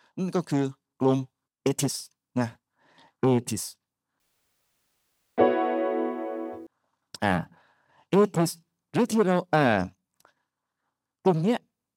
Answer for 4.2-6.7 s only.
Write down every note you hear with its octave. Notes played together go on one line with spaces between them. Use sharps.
B3 E4 F#4 A4 B4 C#5